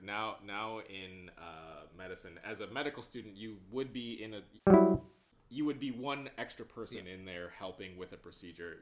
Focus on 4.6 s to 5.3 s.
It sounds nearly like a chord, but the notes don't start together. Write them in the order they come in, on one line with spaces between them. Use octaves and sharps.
G3 F#3 E4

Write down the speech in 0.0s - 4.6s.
Now now in uh, medicine as a medical student you would be in a